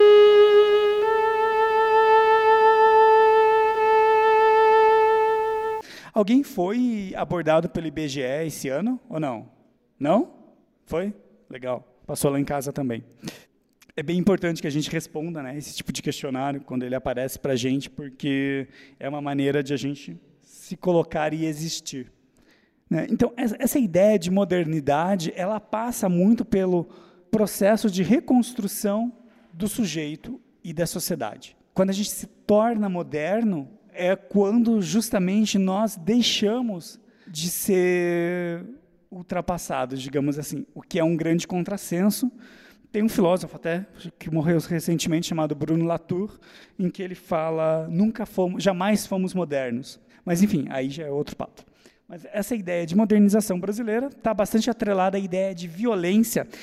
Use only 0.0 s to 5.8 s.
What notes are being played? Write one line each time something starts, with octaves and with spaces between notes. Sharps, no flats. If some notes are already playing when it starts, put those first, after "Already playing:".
Already playing: G#4
A4
A4